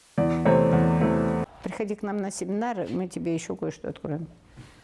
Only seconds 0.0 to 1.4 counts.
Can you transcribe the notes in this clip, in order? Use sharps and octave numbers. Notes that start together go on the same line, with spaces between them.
E2 D5
C3 E3 A3 C4 C#5
E2
C3 E3 A3 C4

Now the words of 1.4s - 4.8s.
Приходи к нам на семинары, мы тебе еще кое-что откроем.